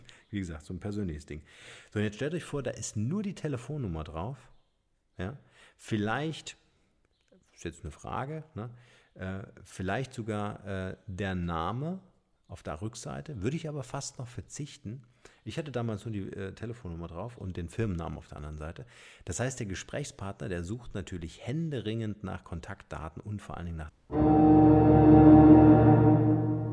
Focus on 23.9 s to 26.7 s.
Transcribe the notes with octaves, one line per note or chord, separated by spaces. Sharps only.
D2 A#2 D#3 E3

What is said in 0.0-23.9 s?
wie gesagt, so ein persönliches Ding. So, und jetzt stellt euch vor, da ist nur die Telefonnummer drauf. Ja, vielleicht, ist jetzt eine Frage, ne? Äh, vielleicht sogar äh, der Name auf der Rückseite, würde ich aber fast noch verzichten. Ich hatte damals nur die äh, Telefonnummer drauf und den Firmennamen auf der anderen Seite. Das heißt, der Gesprächspartner, der sucht natürlich händeringend nach Kontaktdaten und vor allen Dingen nach